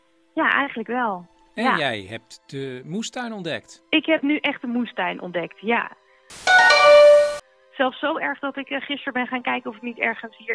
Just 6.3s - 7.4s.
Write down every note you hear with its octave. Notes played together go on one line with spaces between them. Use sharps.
F#5
A#5
D5